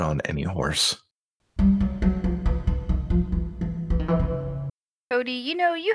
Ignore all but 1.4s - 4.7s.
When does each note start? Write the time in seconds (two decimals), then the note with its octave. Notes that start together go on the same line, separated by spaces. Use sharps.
1.59 G3
1.80 F#3
2.02 F#3
2.24 F3
2.46 E3
2.67 D#3
2.89 D#3
3.10 F3
3.32 E3
3.61 E3
3.90 E3
3.99 D#3
4.08 E3
4.19 C#3